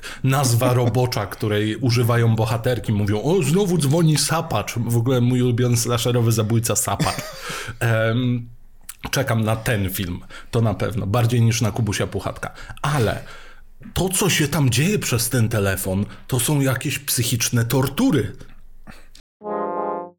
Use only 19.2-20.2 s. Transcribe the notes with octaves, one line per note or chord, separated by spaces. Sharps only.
G2 F3 G#3
G#3